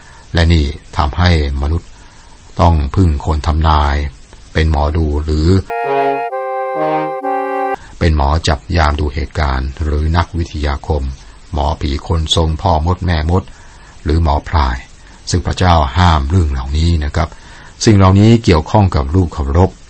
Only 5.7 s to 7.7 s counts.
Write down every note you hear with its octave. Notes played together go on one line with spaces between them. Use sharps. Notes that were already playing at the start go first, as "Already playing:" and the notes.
Already playing: A#4 F5 G#5
C#3
G4 C5 G5
D#3
C#4 G4 C5 G5